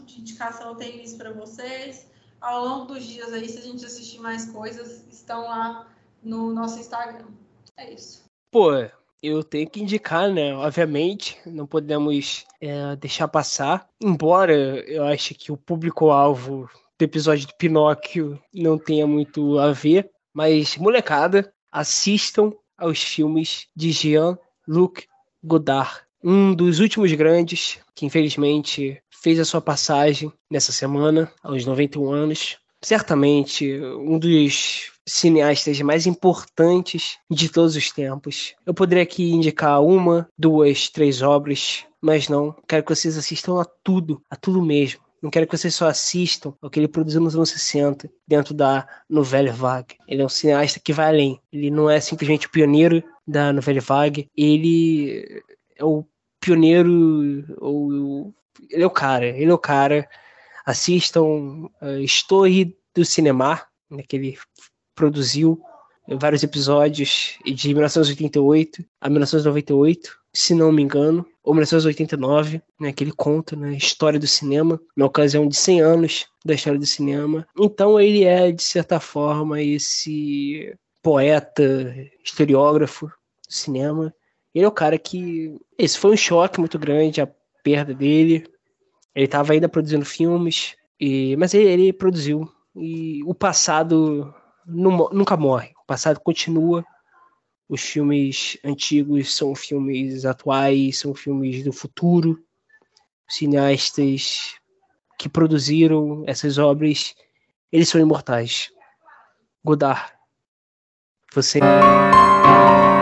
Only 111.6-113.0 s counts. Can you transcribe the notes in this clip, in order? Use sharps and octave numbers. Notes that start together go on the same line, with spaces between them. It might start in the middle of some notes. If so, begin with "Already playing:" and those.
Already playing: C#3 G3 D#6
C#6
C6
C#3 G3 C#6
A#5
C#6